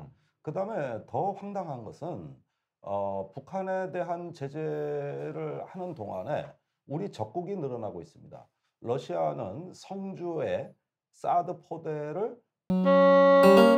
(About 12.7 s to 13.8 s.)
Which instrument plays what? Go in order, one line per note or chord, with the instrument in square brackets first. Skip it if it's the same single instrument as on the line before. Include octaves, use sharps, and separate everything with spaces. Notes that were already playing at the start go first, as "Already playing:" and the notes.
Already playing: [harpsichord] F#3
[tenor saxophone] C#4
[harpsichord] G3
A#3